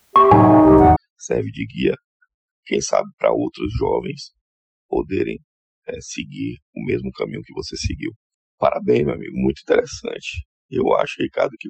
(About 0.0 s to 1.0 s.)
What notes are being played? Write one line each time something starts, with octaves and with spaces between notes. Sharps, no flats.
G4 E5 C#6
A2 C3 F#3 D#4 G#5
C2 G4
G#1 E2 F#5